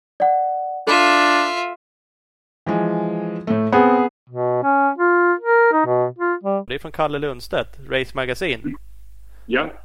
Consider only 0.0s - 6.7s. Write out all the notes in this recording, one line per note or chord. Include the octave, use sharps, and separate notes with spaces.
D5 F#5
D4 F4 A4 E5 E7
E3 F3 G#3
A2 A3
B3 C4 G#4
B2
C#4
F4
A#4
D#4
B2
F4
G3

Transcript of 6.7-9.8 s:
Det är från Kalle Lundstedt, Race Magazine. ja.